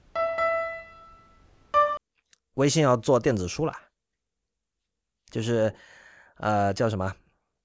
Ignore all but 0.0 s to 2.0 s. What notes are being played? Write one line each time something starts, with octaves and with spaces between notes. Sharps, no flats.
E5
E5
D5